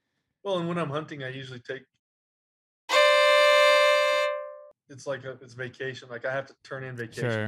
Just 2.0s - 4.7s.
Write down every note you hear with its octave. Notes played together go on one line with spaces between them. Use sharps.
C5 D5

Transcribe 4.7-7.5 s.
it's like a, it's vacation. Like I have to turn in vacation Sure.